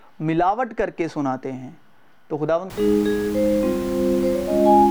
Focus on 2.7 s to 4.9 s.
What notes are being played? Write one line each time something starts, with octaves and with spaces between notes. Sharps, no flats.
G#3 D#4 G#4
G#4
C5
G3 C4 F4
C5
C#5
G#3 C#4 F4 D#5
G#5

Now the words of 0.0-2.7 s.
ملاوٹ کر کے سناتے ہیں۔ تو خداوند